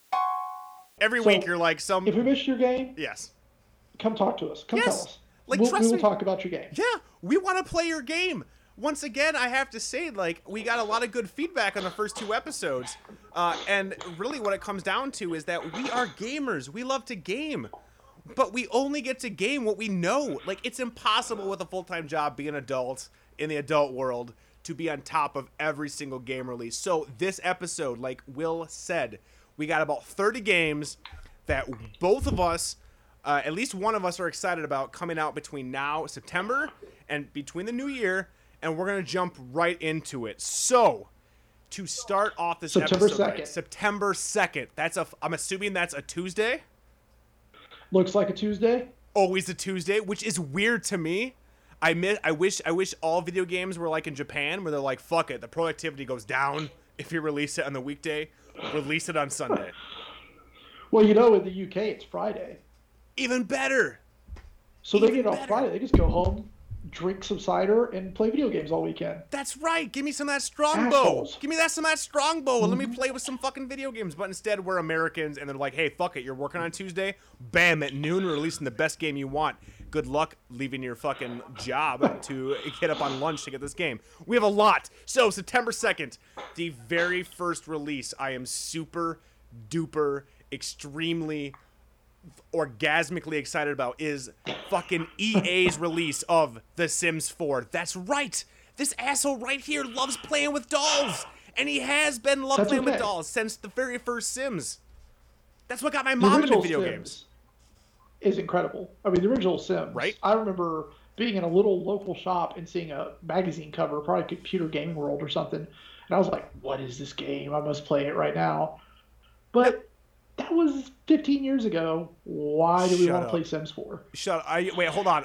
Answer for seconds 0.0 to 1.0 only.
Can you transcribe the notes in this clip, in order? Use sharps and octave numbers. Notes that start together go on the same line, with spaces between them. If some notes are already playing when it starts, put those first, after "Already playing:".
F#5 G#5 C6 C#6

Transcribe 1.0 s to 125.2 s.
Every So, week you're like some. If we missed your game, yes. come talk to us. Come Yes. tell us. Like, we'll, trust we will me. talk about your game. Yeah, we want to play your game. Once again, I have to say, like, we got a lot of good feedback on the first two episodes. Uh, and really, what it comes down to is that we are gamers. We love to game. But we only get to game what we know. Like, it's impossible with a full time job, being an adult in the adult world, to be on top of every single game release. So, this episode, like Will said, we got about 30 games that both of us uh, at least one of us are excited about coming out between now September and between the new year, and we're gonna jump right into it. So, to start off this September episode, right, 2nd. September second. That's a. I'm assuming that's a Tuesday. Looks like a Tuesday. always a Tuesday, which is weird to me. I miss, I wish I wish all video games were like in Japan where they're like fuck it, the productivity goes down if you release it on the weekday, release it on Sunday. Well, you know, in the UK, it's Friday. Even better. So they Even get off. Friday. They just go home, drink some cider, and play video games all weekend. That's right. Give me some of that strongbow. Assholes. Give me that some of that strongbow and let me mm-hmm. play with some fucking video games. But instead, we're Americans and they're like, hey, fuck it. You're working on Tuesday. Bam, at noon, we're releasing the best game you want. Good luck leaving your fucking job to get up on lunch to get this game. We have a lot. So, September 2nd, the very first release, I am super duper, extremely orgasmically excited about is fucking EA's release of The Sims 4. That's right. This asshole right here loves playing with dolls, and he has been love That's playing with dolls since the very first Sims. That's what got my mom into video Sims games. Is incredible. I mean, the original Sims. Right. I remember being in a little local shop and seeing a magazine cover, probably Computer Gaming World or something, and I was like, "What is this game? I must play it right now." But that was 15 years ago. Why do we Shut want to play Sims 4? Shut. Are you, wait, hold on.